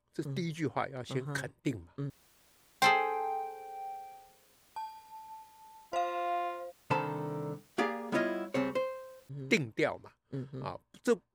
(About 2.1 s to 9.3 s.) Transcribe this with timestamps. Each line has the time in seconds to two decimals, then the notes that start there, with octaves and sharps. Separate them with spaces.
2.82 G#4 A4 C5 G5
4.76 A5
5.93 F4 C5 F5
6.90 C2 D3 D#3 C5 A5 B5
7.78 A#3 G4 G#4 D5 F5
8.12 G3 B3 E4 F4 C#5 D#5
8.54 C#2 G3 C4 C#5
8.75 C5